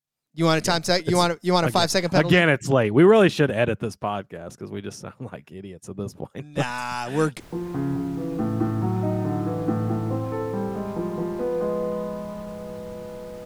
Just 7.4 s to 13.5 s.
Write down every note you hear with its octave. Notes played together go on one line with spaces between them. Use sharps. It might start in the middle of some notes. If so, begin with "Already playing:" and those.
F3
C#3
C#3
E3
A2
A2
F#3
D#4
D3
E3
A2
A2
C4
A4
G3
G#3
F3
F3
B3
G#3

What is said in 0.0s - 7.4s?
You want a time sec? You want a, you want a Again- five second penalty? Again, it's late. We really should edit this podcast because we just sound like idiots at this point. Nah, we're good.